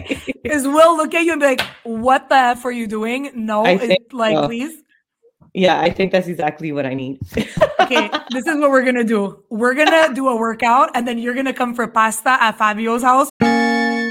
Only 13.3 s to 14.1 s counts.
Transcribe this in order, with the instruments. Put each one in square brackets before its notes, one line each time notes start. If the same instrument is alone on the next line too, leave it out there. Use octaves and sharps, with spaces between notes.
[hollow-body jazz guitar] A#3 [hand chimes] C#4 F5 G#5 [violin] C#6 A6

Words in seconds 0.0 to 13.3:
because we'll look at you and be like what the f are you doing no like so. please yeah, I think that's exactly what I need. okay, this is what we're gonna do. We're gonna do a workout, and then you're gonna come for pasta at Fabio's house